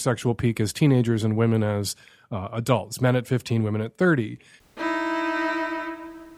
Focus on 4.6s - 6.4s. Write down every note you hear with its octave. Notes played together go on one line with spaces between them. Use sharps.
D#4 E4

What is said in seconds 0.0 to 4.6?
sexual peak as teenagers and women as uh, adults, men at 15, women at 30.